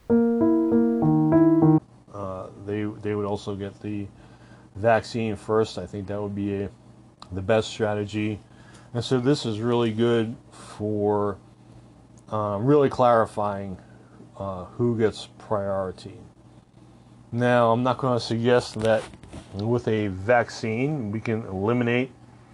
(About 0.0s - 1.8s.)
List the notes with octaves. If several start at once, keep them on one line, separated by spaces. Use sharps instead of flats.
A#3
E4
A#3
D#3
E4
D#3